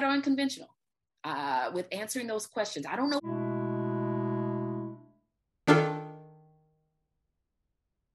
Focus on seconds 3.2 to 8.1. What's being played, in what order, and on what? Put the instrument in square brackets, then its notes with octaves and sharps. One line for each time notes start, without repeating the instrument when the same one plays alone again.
[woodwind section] B2 G#3 A3 D4 E4
[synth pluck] D#3 D4 F4 A4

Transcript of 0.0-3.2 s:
are unconventional uh, with answering those questions. I don't know